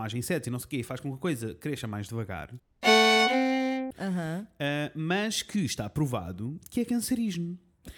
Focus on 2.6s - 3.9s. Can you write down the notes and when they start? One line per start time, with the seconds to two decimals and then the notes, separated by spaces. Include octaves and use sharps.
2.84 A3 F#5
3.29 C4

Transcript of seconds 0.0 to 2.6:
haja insetos e não sei o quê, faz com que a coisa cresça mais devagar,